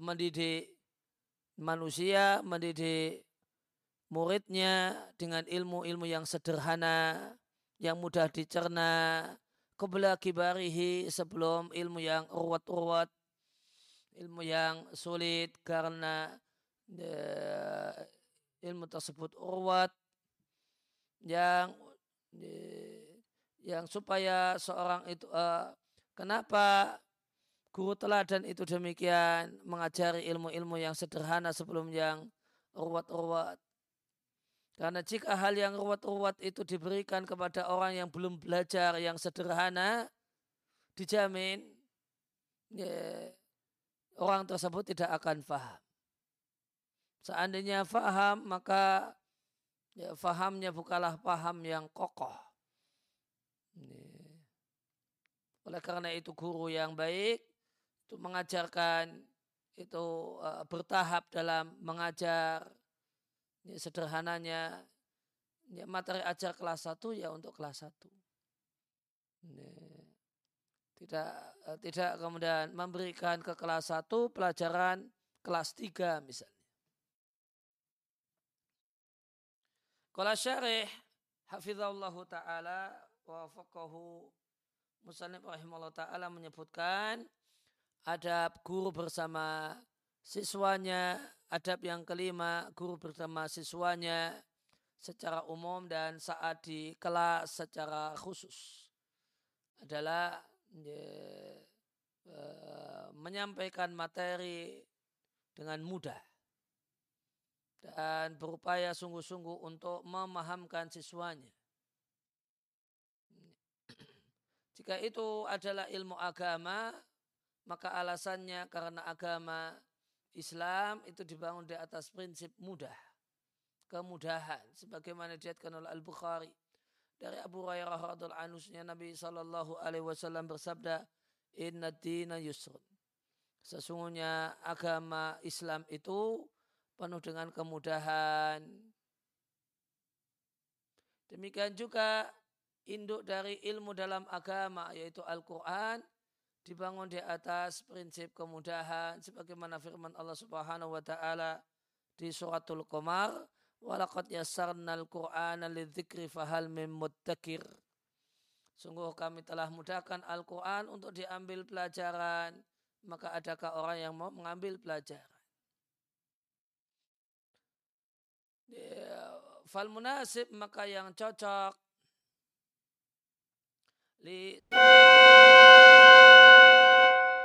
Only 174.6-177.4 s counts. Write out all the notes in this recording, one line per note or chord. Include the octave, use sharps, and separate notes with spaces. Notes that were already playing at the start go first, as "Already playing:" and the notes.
C5 F#5